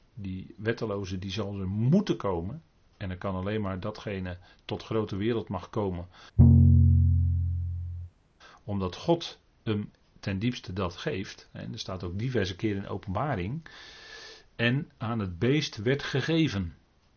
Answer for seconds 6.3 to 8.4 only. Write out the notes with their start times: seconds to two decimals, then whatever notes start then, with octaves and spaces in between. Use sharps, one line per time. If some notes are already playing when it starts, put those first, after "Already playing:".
6.39 F2 C3 A#3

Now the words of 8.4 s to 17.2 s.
Omdat God hem ten diepste dat geeft. En er staat ook diverse keren in openbaring. En aan het beest werd gegeven.